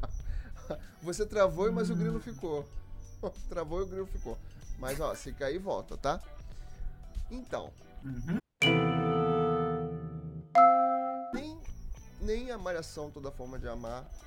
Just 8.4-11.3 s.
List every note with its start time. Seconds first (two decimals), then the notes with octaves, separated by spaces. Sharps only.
8.62 D#2 C3 E3 A#3 B3 A4 D7 F#7
10.55 C4 F5 E6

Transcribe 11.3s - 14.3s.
nem, nem a Malhação Toda Forma de Amar